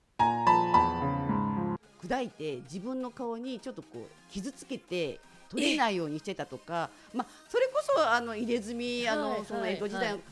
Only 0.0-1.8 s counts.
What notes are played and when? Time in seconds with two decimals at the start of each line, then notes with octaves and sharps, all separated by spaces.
0.19 A#2 G#5 A#5
0.46 F3 A5 B5
0.74 E2 A5 B5
1.02 C#3
1.29 G#2
1.56 F3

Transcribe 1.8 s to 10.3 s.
う砕いて自分の顔にちょっとこう傷つけて取れないようにしてたとか、まあ、それこそあの入れ墨あの、はいその江戸時代の、はい。